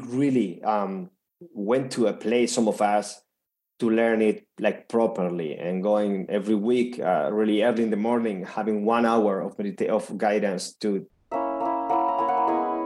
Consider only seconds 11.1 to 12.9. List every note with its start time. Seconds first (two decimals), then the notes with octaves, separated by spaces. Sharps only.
11.31 A#3 C#4 E4 E5
11.60 A#3 C#4 E4
11.89 A#3 C#4 E4 F#5
12.08 A#5
12.18 A#3 C#4 E4 G#5
12.28 F#5
12.37 G#5
12.47 G#3 B3 E4 G#5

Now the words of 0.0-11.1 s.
really um, went to a place some of us to learn it like properly and going every week uh, really early in the morning having one hour of medita- of guidance to